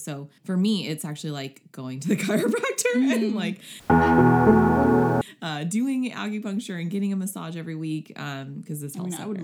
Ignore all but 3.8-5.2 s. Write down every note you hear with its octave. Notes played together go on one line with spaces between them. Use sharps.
E2
B2
A3
C#4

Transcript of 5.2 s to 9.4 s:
uh, doing acupuncture and getting a massage every week because this I mean, I would